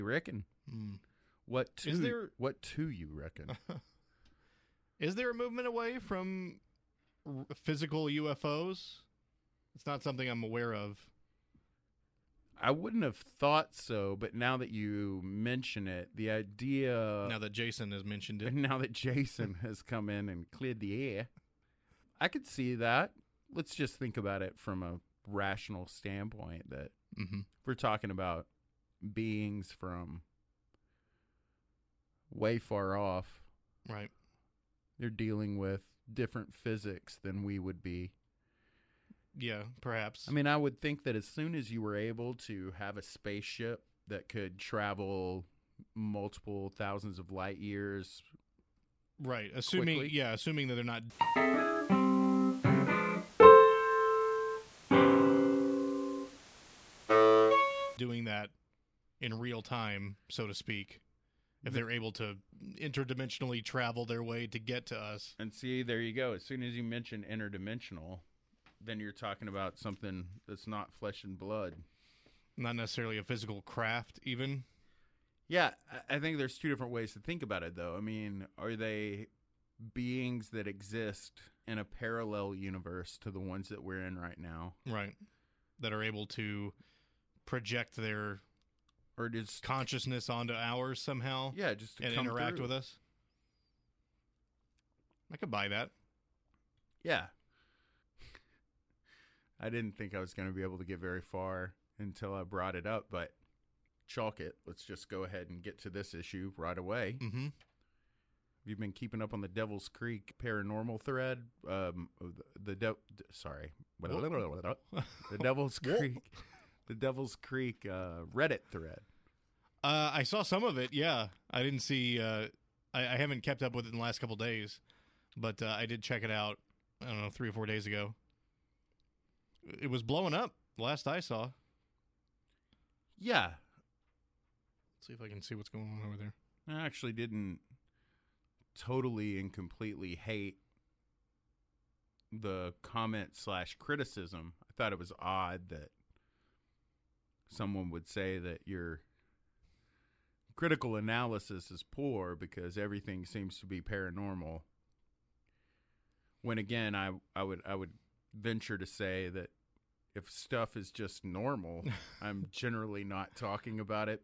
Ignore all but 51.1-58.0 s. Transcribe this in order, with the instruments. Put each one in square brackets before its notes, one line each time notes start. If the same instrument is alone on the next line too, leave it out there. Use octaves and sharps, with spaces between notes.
[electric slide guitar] A#5
C4 G#4 A4 D#5 E5
D4 E4 G#4
G3 C4
C#3 F#3 G3 A3 C4
F3 G#3 D4 D#4 B4
[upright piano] A4 C5
[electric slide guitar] C#4 G4 B4 C5
[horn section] A2
C#5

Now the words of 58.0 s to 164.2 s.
doing that in real time, so to speak. If they're able to interdimensionally travel their way to get to us. And see, there you go. As soon as you mention interdimensional, then you're talking about something that's not flesh and blood. Not necessarily a physical craft even. Yeah, I- think there's two different ways to think about it, though. I mean, are they beings that exist in a parallel universe to the ones that we're in right now? Right. That are able to project their Or just, consciousness onto ours somehow. yeah, just to and come interact through. with us. I could buy that. Yeah. I didn't think I was going to be able to get very far until I brought it up, but chalk it. Let's just go ahead and get to this issue right away. Mm-hmm. Have you been keeping up on the Devil's Creek paranormal thread? Um, the, the de- sorry, the Devil's Creek, the Devil's Creek uh, Reddit thread. Uh, I saw some of it. Yeah, I didn't see. Uh, I, I haven't kept up with it in the last couple days, but uh, I did check it out. I don't know, three or four days ago. It was blowing up. Last I saw. Yeah, Let's see if I can see what's going on over there. I actually didn't totally and completely hate the comment slash criticism. I thought it was odd that someone would say that your critical analysis is poor because everything seems to be paranormal. When again, I I would I would venture to say that if stuff is just normal, I'm generally not talking about it